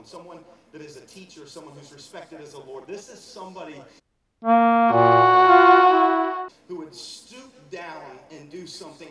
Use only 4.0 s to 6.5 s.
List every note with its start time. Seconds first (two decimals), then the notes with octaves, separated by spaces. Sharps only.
4.44 A#3
4.93 A#2 F#4
5.47 F4
5.89 E4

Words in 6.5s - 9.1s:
who would stoop down and do something.